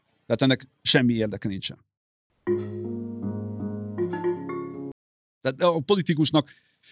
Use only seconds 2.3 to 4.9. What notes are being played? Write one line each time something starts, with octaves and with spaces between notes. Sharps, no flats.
G#2 F4
A#3
G#2
G#2
F3 F4
D#4
F4
C#3
G4
C#3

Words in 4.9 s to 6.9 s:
Tehát a politikusnak